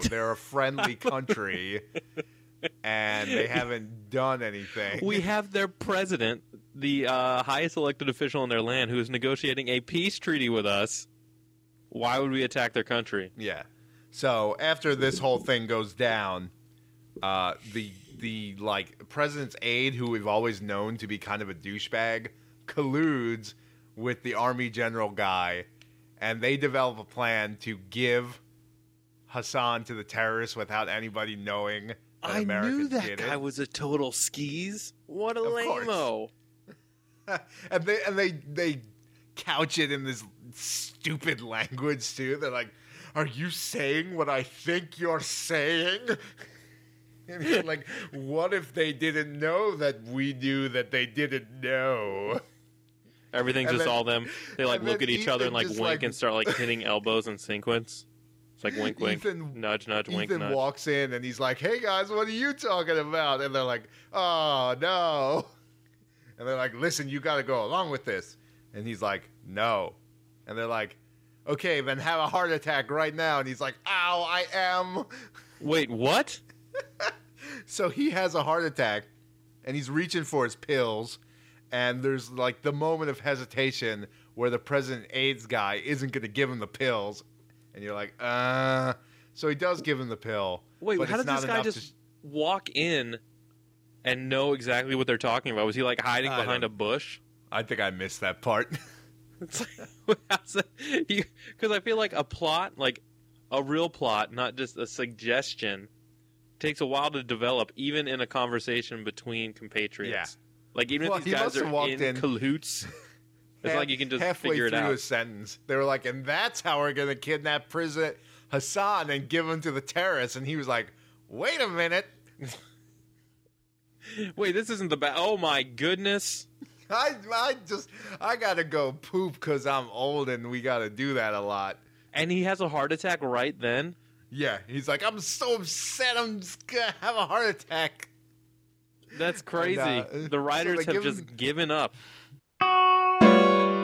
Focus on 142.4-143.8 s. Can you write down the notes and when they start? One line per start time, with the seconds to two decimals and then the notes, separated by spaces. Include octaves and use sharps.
142.61 F#4 D#6
143.21 G3 A3 F4 B4 C#5